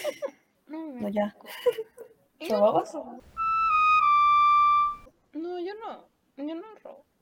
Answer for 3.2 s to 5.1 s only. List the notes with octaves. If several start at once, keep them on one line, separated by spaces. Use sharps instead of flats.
E6
D#6
D6